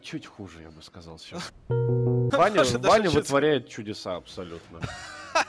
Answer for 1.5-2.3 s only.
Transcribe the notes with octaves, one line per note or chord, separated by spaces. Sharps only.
B2 A#4
B2
B2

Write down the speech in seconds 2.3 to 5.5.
Ваня, Ваня вытворяет чудеса абсолютно.